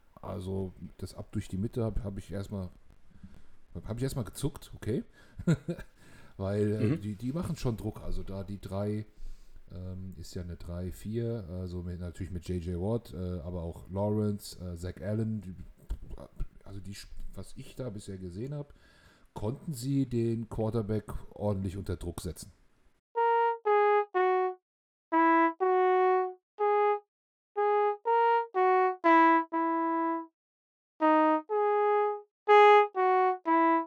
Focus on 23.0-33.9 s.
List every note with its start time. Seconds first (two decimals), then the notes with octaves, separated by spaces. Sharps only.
23.17 A#4
23.66 G#4
24.15 F#4
25.12 E4
25.62 F#4
26.60 G#4
27.57 G#4
28.06 A#4
28.56 F#4
29.05 E4
29.54 E4
31.02 D#4
31.51 G#4
32.49 G#4
32.96 F#4
33.46 E4